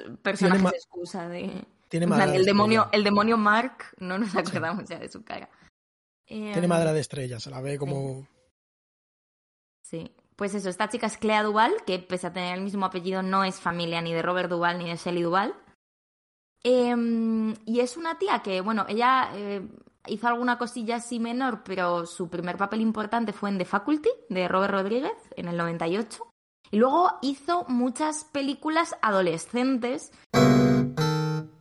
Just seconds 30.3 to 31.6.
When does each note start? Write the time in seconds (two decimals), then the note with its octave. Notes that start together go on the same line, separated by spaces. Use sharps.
30.34 C#2 G2 B2 G#3 A#3 E5
30.98 D#3 A4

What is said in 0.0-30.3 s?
personajes de excusa de. Tiene madre el demonio, el demonio Mark, no nos acordamos ya de su cara. tiene em, madera de estrella, se la ve como. Sí. Pues eso, esta chica es Clea Duval, que pese a tener el mismo apellido no es familia ni de Robert Duval ni de Shelley Duval. Em, y es una tía que, bueno, ella eh, hizo alguna cosilla así menor, pero su primer papel importante fue en The Faculty, de Robert Rodríguez, en el 98. Y luego hizo muchas películas adolescentes.